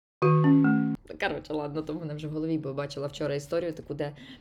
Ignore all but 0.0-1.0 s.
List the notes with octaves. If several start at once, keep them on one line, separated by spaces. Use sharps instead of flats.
D#3 F#4
C#4
A3